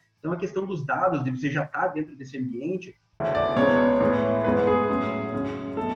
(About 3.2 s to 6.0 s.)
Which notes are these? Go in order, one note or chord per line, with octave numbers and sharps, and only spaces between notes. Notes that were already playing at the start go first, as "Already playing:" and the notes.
Already playing: D2 C#3 E3 A3 C#4
D5
C#2 B2 G#3 B3 C#5
A2 E3 G#3 B3
G#2 G#3 B3 B4
G#4
A2 F#3 C#4
F#2 C#3 G#3 C#4
B2 A3 A4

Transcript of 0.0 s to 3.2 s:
Então, a questão dos dados, de você já estar tá dentro desse ambiente,